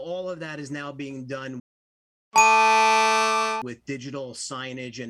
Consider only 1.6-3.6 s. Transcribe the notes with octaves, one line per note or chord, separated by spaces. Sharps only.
A3 A5 D6 D#7